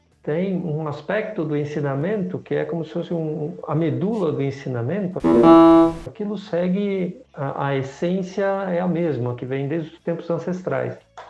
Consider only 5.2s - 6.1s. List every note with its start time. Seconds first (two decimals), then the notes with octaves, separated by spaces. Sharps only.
5.24 E2
5.33 A#2
5.43 E3